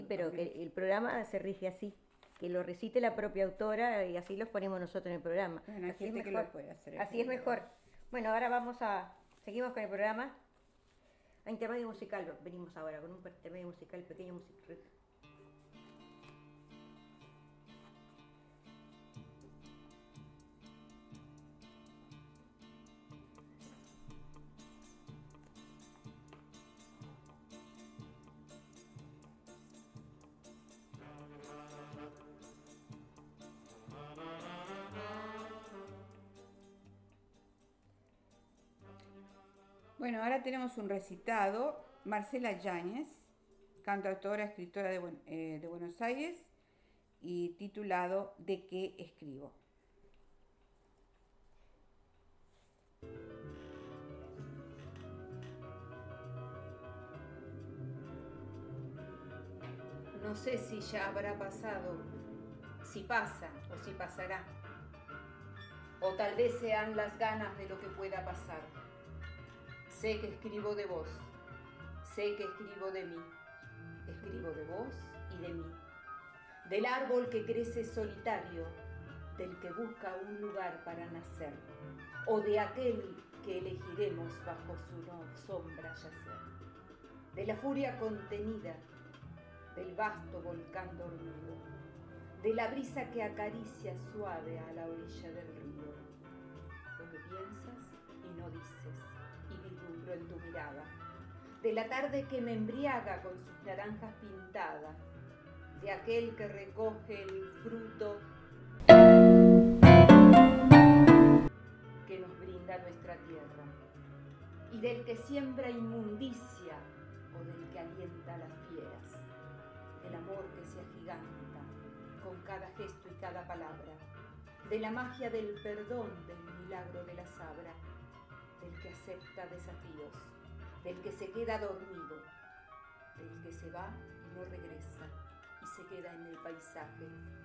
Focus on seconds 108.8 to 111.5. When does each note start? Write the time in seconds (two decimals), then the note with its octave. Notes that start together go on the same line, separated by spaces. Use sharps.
108.89 F#3 A#3 F4 E5
109.83 F#2 C3 E3 E4 F4
110.09 F#3 A3 D4 C5 C#5
110.33 C4 F5
110.71 C#3 D4 G5 A5 A#5
111.07 D3 B3 E4